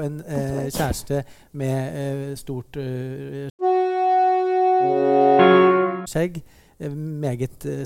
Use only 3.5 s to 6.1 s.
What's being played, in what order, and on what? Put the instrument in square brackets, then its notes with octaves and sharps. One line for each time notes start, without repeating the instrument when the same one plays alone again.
[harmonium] F#4
[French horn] C#3
[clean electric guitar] F#3 F4 C#5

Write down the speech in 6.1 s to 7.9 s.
skjegg, eh, meget eh,